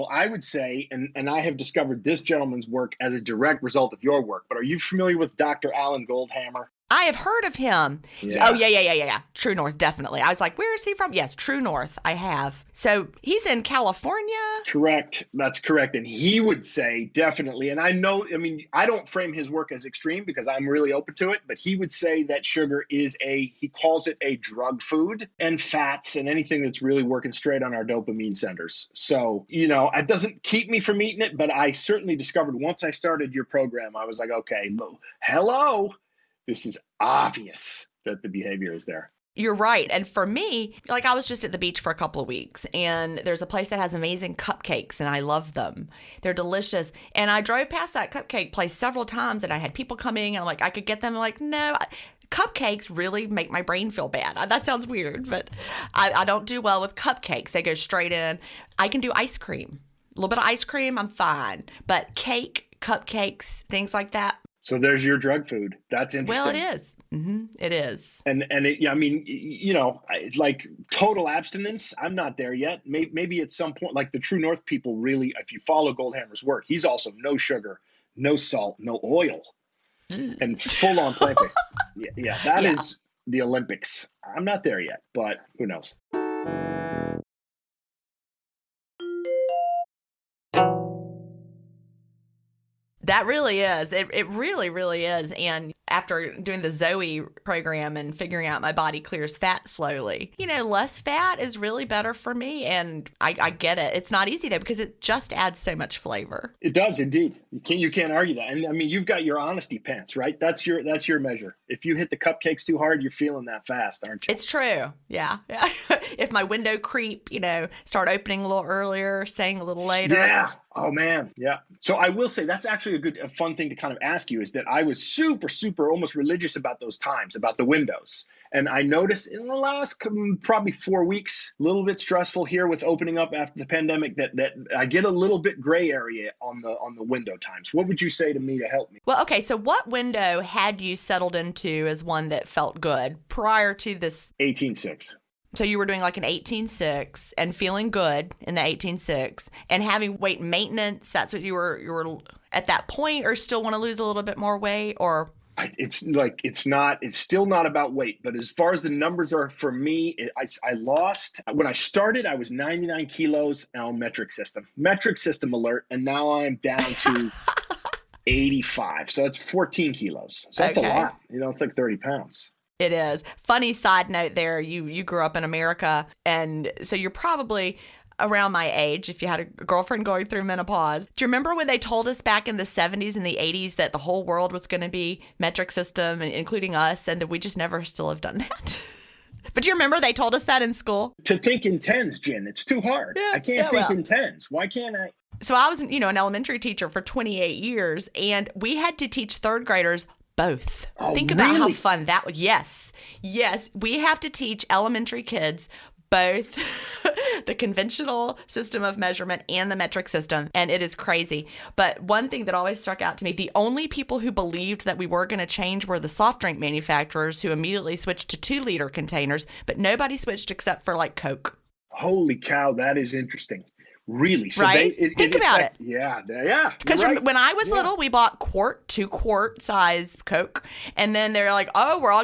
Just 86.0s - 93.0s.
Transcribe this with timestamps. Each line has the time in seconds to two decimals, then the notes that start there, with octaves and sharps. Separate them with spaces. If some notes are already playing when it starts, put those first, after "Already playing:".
86.13 D#4 F#4 A4
86.45 F#1 E3
86.91 E1
89.00 F4
89.25 C5
89.49 F5
90.54 A#2 E3 F#3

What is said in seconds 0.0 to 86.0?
Well, I would say, and, and I have discovered this gentleman's work as a direct result of your work, but are you familiar with Dr. Alan Goldhamer? I have heard of him. Yeah. Oh yeah, yeah, yeah, yeah, yeah. True North, definitely. I was like, where is he from? Yes, True North. I have. So he's in California. Correct. That's correct. And he would say definitely. And I know. I mean, I don't frame his work as extreme because I'm really open to it. But he would say that sugar is a. He calls it a drug food, and fats and anything that's really working straight on our dopamine centers. So you know, it doesn't keep me from eating it, but I certainly discovered once I started your program, I was like, okay, hello this is obvious that the behavior is there. You're right. And for me, like I was just at the beach for a couple of weeks and there's a place that has amazing cupcakes and I love them. They're delicious. And I drove past that cupcake place several times and I had people coming and I'm like, I could get them. I'm like, no, cupcakes really make my brain feel bad. That sounds weird, but I, I don't do well with cupcakes. They go straight in. I can do ice cream. A little bit of ice cream, I'm fine. But cake, cupcakes, things like that, so there's your drug food. That's interesting. Well, it is. Mm-hmm. It is. And and it, I mean, you know, like total abstinence. I'm not there yet. Maybe, maybe at some point, like the True North people, really, if you follow Goldhamer's work, he's also no sugar, no salt, no oil, mm. and full on plant based. yeah, yeah, that yeah. is the Olympics. I'm not there yet, but who knows?